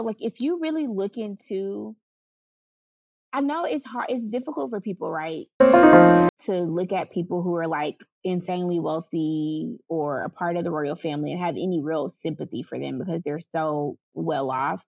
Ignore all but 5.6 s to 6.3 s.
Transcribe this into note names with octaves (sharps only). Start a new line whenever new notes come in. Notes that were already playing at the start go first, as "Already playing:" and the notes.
Already playing: A#3 C4 C5 C#5
F4
D#4
F3 F4